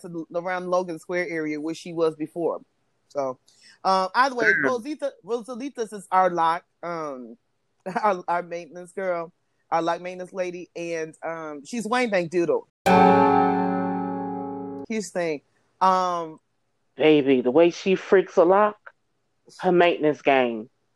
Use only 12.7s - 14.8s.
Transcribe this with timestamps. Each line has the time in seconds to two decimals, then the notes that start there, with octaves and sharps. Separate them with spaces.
12.86 A1 F#3 G#4 G5 A5